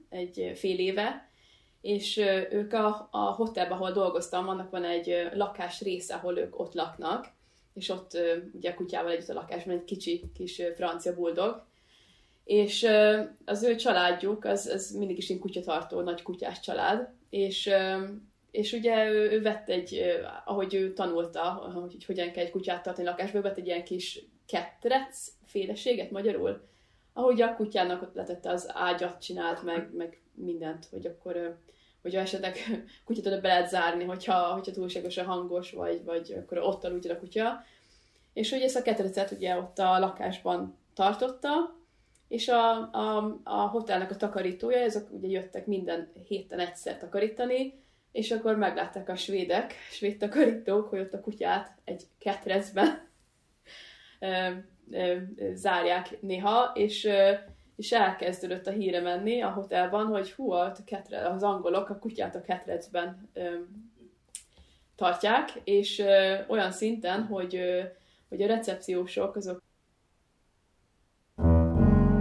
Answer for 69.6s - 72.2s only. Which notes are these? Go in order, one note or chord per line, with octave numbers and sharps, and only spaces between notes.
E2
F#1 G#3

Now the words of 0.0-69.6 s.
egy fél éve, és ők a, a hotelben, ahol dolgoztam, annak van egy lakás része, ahol ők ott laknak, és ott ugye a kutyával együtt a lakásban egy kicsi kis francia buldog, és az ő családjuk, az, az mindig is egy kutyatartó, nagy kutyás család, és, és ugye ő, ő vett egy, ahogy ő tanulta, hogy hogyan kell egy kutyát tartani lakásban, vett egy ilyen kis ketrec féleséget magyarul, ahogy a kutyának ott letette az ágyat, csinált meg, meg mindent, hogy akkor hogyha esetleg kutyát oda be lehet zárni, hogyha, hogyha túlságosan hangos, vagy, vagy akkor ott aludjon a kutya. És hogy ezt a ketrecet ugye ott a lakásban tartotta, és a, a, a hotelnek a takarítója, ezek ugye jöttek minden héten egyszer takarítani, és akkor meglátták a svédek, svéd takarítók, hogy ott a kutyát egy ketrecben zárják néha, és, és elkezdődött a híre menni a hotelban, hogy hú, a ketre, az angolok a kutyát a ketrecben tartják, és olyan szinten, hogy, hogy a recepciósok azok